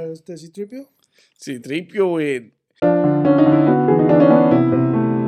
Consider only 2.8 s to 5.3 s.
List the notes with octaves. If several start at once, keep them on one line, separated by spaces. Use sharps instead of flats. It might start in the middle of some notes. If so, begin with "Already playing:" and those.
F3 D4
D3
D3 C#4
D#4
D3
E4
B3 F#4
E3 G#4
D#4
E3 D4
C#4
B3 D4
C3 E4
C3
A3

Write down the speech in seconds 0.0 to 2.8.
No, este C-3PO. Sí, tripio, güey.